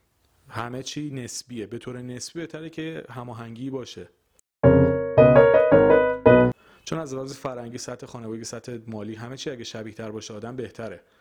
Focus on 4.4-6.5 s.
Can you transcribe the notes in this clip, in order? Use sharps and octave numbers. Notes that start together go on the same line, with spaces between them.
F1 F2 C#3 A#4 C#5
C#2 B2 B4 D#5
A#4 C#5
B4 D#5
G#1 G#2 D#3 A#4 C#5
B4 D#5
B1 B2 B4 D#5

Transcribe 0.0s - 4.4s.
همه چی نسبیه. به طور نسبی بهتره که هماهنگی باشه.